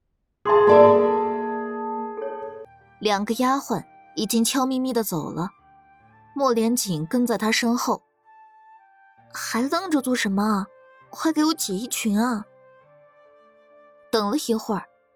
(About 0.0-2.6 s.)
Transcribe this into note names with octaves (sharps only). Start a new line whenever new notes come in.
G#4 E5 A5 C6 D6
A#3 F#4 A4 A#4 D5 E5
A4 C#5